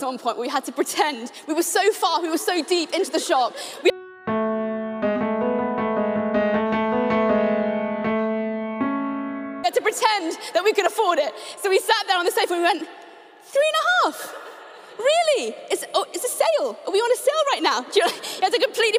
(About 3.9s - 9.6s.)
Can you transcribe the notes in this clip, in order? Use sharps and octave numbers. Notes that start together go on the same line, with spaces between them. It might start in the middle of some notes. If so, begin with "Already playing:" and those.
Already playing: F#4
A3
G#3
G#3
A3
B3
B3
A3
G#3
A3
G#3
A3
A3
B3
A3
G#3
A3
C#4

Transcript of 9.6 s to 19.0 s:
had to pretend that we could afford it. So we sat there on the sofa and we went, three and a half. Really? It's, oh, it's a sale. Are we on a sale right now? You, you to completely